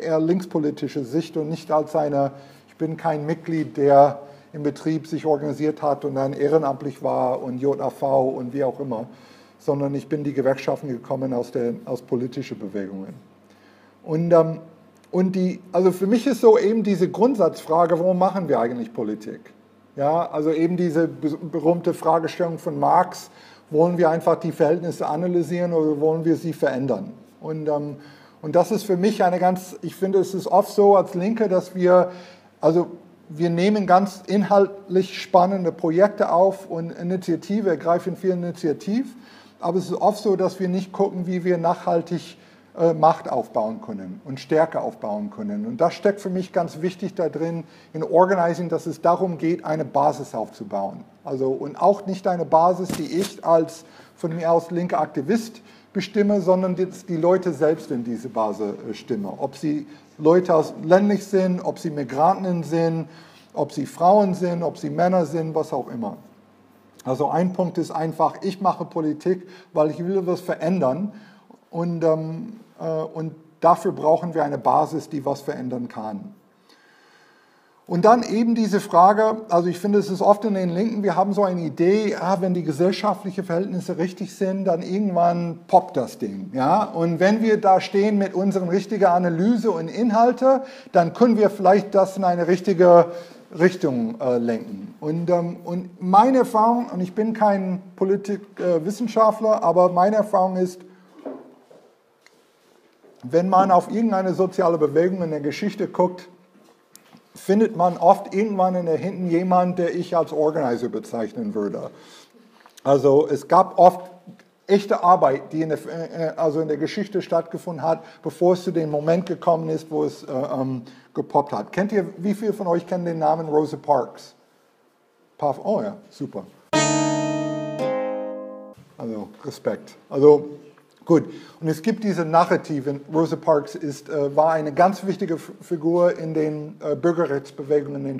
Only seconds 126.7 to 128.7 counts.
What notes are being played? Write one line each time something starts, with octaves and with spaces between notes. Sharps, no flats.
D3 A3 D#4 A#4
G#3 C4